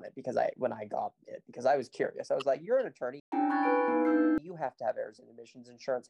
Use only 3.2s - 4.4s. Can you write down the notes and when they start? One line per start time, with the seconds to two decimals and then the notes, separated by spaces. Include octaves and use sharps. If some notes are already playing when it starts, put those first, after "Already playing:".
3.32 C#4 D4 E4 G5 G#5 A#5
3.49 B5 C#6 F#6 G#6 A6
3.63 E4 B4 G#5 D7
3.88 B3 D#4 E4 B4
4.05 D4 D#4 E6 G6 C7